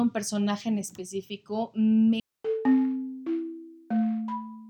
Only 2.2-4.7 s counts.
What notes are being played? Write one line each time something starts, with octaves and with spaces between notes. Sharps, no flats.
A4
C4
E4
A3
B5